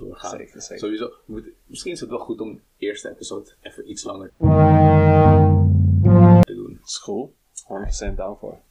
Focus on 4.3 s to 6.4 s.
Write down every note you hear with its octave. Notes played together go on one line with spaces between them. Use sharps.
F#2 D3 D#3 G#3 B3
F#2 D3 G#3 B3
G#2 F3 F#3 A#3